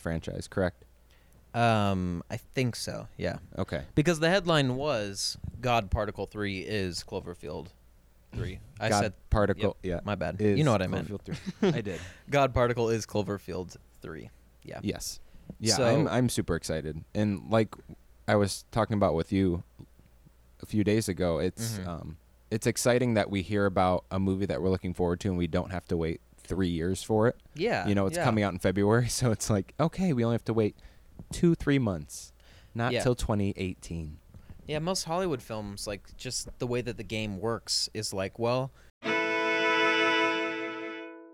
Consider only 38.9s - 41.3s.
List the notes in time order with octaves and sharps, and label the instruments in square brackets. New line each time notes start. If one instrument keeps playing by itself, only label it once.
[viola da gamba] E4 A4 B4